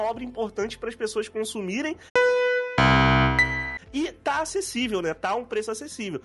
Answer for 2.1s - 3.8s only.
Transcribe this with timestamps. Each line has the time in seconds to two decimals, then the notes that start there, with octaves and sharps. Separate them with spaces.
2.15 B4
2.78 C2
3.39 B6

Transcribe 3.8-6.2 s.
e tá acessível, né? Tá a um preço acessível.